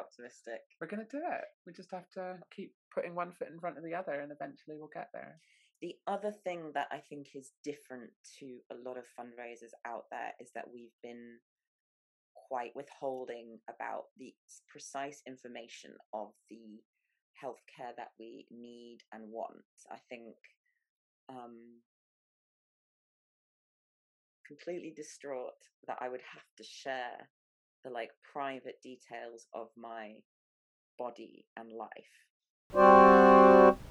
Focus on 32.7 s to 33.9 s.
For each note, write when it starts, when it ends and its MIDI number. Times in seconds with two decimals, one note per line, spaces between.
32.75 33.69 55
32.75 33.69 60
32.75 33.69 66
32.75 33.69 72
32.75 33.69 74